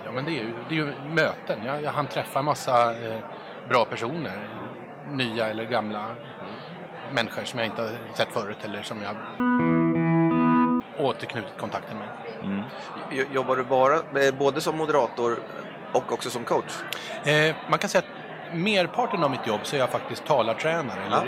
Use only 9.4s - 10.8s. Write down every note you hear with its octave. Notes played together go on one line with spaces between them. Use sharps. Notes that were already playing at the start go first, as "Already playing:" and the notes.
Already playing: B3
E3
E3
B3